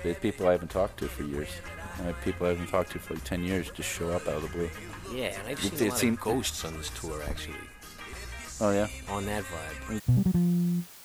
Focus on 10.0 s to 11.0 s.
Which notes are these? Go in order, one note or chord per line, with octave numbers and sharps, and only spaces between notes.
B2
G3
F#3
F3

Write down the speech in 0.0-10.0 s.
They're people I haven't talked to for years. I have people I haven't talked to for like ten years just show up out of the blue. Yeah, and I've It- seen it a lot seemed- of ghosts on this tour actually. Oh yeah, On that vibe.